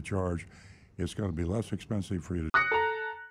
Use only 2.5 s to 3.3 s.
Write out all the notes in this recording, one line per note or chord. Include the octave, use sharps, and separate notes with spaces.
D#6 F#6 A#6 C#7
A4 A#5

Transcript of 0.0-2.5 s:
charge. It's going to be less expensive for you to